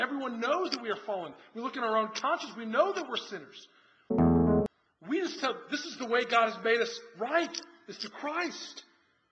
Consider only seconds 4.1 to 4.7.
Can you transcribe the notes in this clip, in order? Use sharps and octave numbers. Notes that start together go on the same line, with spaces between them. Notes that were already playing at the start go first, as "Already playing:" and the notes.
Already playing: F#3 A3 B3
E2 G#3
A3
G#3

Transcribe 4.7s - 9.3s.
We just tell this is the way God has made us right, is to Christ,